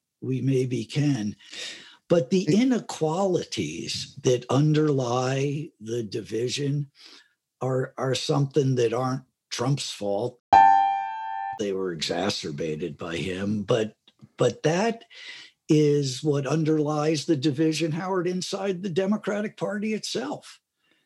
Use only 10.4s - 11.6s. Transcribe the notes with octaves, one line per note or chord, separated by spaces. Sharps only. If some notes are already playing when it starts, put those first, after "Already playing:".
G5 A5